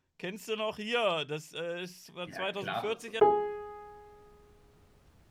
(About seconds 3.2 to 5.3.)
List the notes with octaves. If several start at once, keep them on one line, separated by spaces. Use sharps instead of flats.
G#4 G#5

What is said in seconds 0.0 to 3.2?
Kennst du noch hier? Das äh, ist 2040 klar.